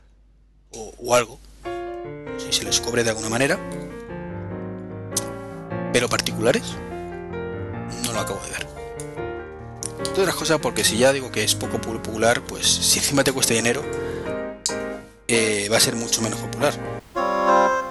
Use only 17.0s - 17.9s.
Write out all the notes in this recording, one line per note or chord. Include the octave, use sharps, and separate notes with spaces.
G3 C4 F4 C#5
C5